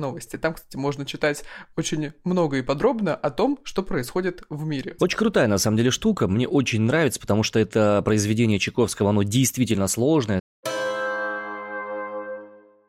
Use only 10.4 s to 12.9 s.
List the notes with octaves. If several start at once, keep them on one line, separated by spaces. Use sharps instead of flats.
G#2 E4 C5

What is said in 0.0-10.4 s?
новости». Там, кстати, можно читать очень много и подробно о том, что происходит происходит в мире. Очень крутая, на самом деле, штука. Мне очень нравится, потому что это произведение Чайковского, оно действительно сложное